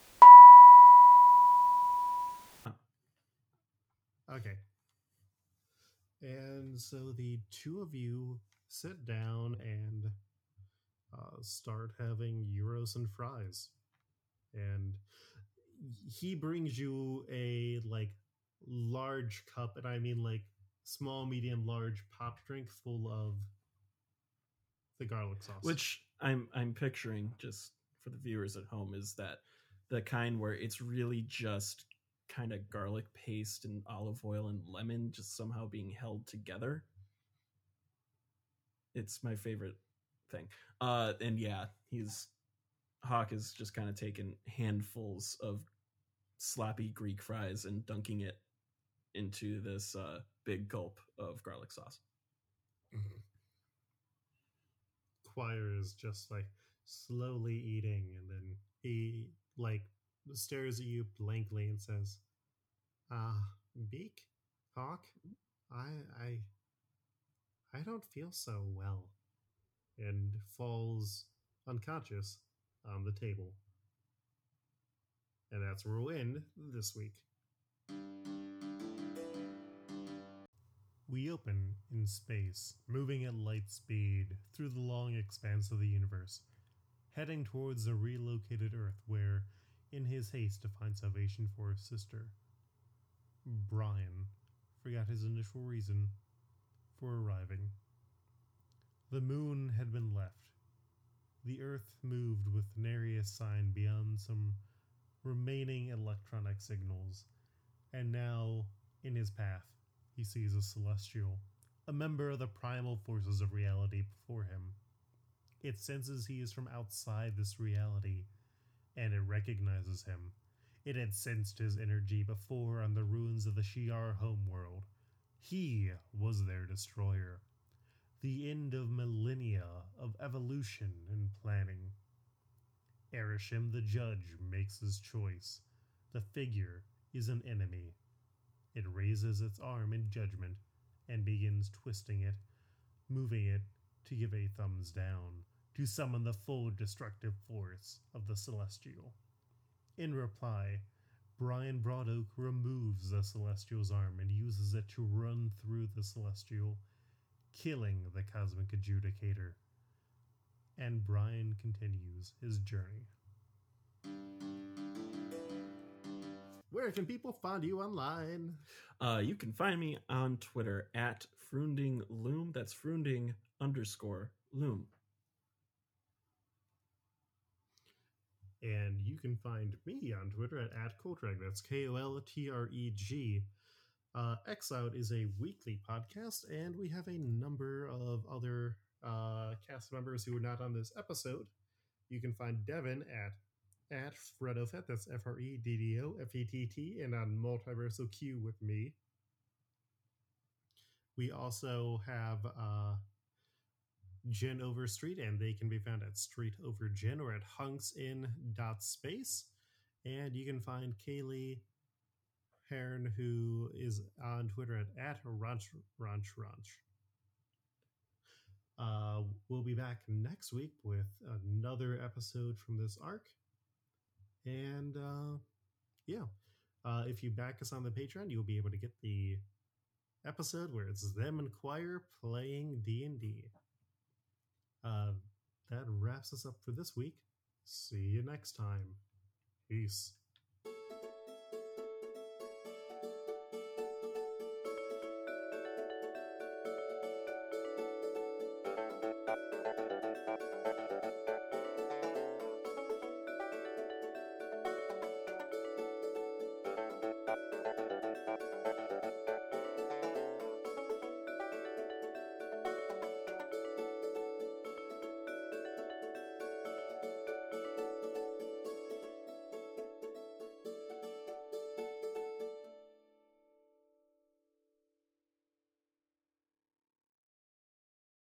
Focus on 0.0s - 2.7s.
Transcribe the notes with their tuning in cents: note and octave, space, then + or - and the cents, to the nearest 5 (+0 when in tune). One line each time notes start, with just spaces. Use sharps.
B5 -10